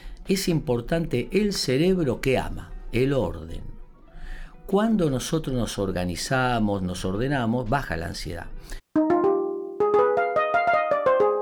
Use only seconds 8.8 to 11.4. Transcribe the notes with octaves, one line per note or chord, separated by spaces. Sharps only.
D#4
F4
G4
G#4
G#4
B4
F5
D#5
F5
F5
D#5
D5
C5
G#4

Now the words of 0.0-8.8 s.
Es importante el cerebro que ama, el orden. Cuando nosotros nos organizamos, nos ordenamos, baja la ansiedad.